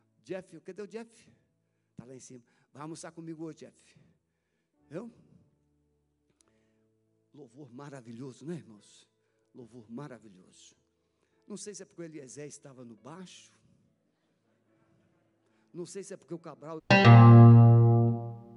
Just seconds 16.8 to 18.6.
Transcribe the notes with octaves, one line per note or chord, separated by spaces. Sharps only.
G3
A#2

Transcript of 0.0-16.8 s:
Jeff, cadê o Jeff? Está lá em cima. Vai almoçar comigo hoje, Jeff. Eu? Louvor maravilhoso, né, irmãos? Louvor maravilhoso. Não sei se é porque o Eliezer estava no baixo. Não sei se é porque o Cabral